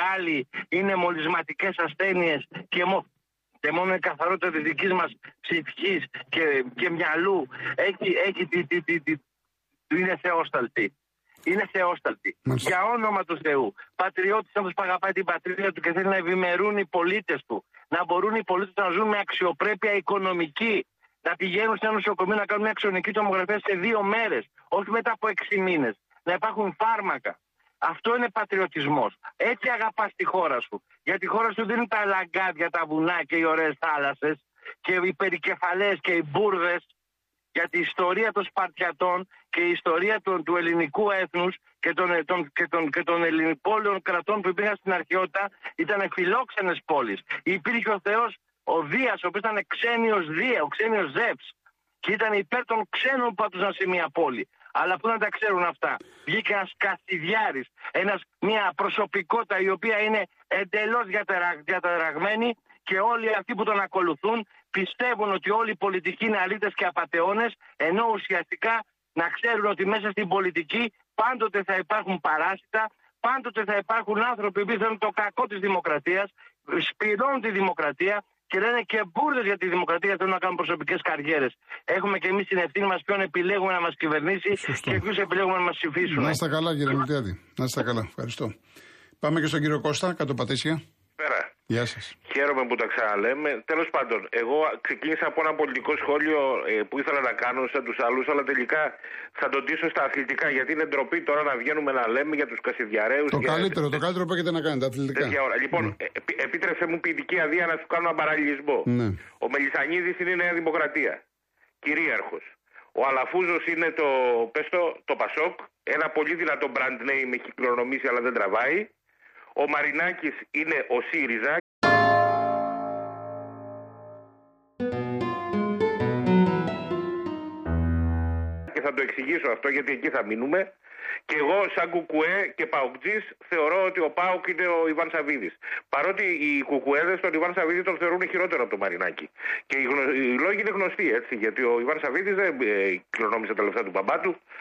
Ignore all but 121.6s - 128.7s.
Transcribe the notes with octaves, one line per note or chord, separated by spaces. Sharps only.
A1 F4 G#4 C#6
B3
B2
F4
G#3
A4
B2
F#3
E3
E5
F4
D#4
E2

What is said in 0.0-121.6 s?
άλλοι είναι μολυσματικές ασθένειες και, μο, και μόνο η καθαρότητα της δικής μας ψυχής και, και μυαλού έχει, έχει τη, τη, τη, τη, είναι θεόσταλτη. Είναι θεόσταλτη. Μάλιστα. Για όνομα του Θεού. Πατριώτης άνθρωπο που αγαπάει την πατρίδα του και θέλει να ευημερούν οι πολίτες του. Να μπορούν οι πολίτες να ζουν με αξιοπρέπεια οικονομική. Να πηγαίνουν σε ένα νοσοκομείο να κάνουν μια αξιονική τομογραφία σε δύο μέρες. Όχι μετά από έξι μήνες. Να υπάρχουν φάρμακα. Αυτό είναι πατριωτισμός. Έτσι αγαπάς τη χώρα σου. Γιατί η χώρα σου δεν είναι τα λαγκάδια, τα βουνά και οι ωραίες θάλασσες και οι περικεφαλές και οι μπουρδε. Γιατί η ιστορία των Σπαρτιατών και η ιστορία των, του ελληνικού έθνους και των, των, και των, και των ελληνικών κρατών που υπήρχαν στην αρχαιότητα ήταν φιλόξενες πόλεις. Υπήρχε ο Θεός, ο Δίας, ο οποίος ήταν ξένιος Δία, ο ξένιος Ζεύς και ήταν υπέρ των ξένων που πατούσαν σε μια πόλη. Αλλά πού να τα ξέρουν αυτά. Βγήκε ένας Καστιδιάρης, ένας, μια προσωπικότητα η οποία είναι εντελώς διατερα, διαταραγμένη και όλοι αυτοί που τον ακολουθούν πιστεύουν ότι όλοι οι πολιτικοί είναι αλήτες και απαταιώνες, ενώ ουσιαστικά να ξέρουν ότι μέσα στην πολιτική πάντοτε θα υπάρχουν παράσιτα, πάντοτε θα υπάρχουν άνθρωποι που θέλουν το κακό της δημοκρατίας, σπηρώνουν τη δημοκρατία και λένε και μπουρδες για τη δημοκρατία θέλουν να κάνουν προσωπικές καριέρες. Έχουμε και εμείς την ευθύνη μας ποιον επιλέγουμε να μας κυβερνήσει Σωστό. και ποιους επιλέγουμε να μας ψηφίσουν. Να είστε καλά, κύριε Μιλτιάδη. Να είστε καλά. Ευχαριστώ. Πάμε και στον κύριο Κώστα, κάτω πατήσια. Πέρα. Γεια σας. Χαίρομαι που τα ξαναλέμε. Τέλος πάντων, εγώ ξεκίνησα από ένα πολιτικό σχόλιο ε, που ήθελα να κάνω σαν τους άλλους, αλλά τελικά θα τον τήσω στα αθλητικά. Γιατί είναι ντροπή τώρα να βγαίνουμε να λέμε για τους Κασιδιαρέου. Το καλύτερο, το καλύτερο που έχετε να κάνετε, αθλητικά. Τέτοια ώρα. Λοιπόν, ε, επί- επίτρεψε μου ποιητική αδεία να σου κάνω έναν παραλληλισμό. Ναι. Ο Μελισανίδης είναι η Νέα Δημοκρατία. Κυρίαρχος. Ο Αλαφούζος είναι το, πες το, το Πασόκ. Ένα πολύ δυνατό brand name έχει κληρονομήσει αλλά δεν τραβάει. Ο Μαρινάκης είναι ο ΣΥΡΙΖΑ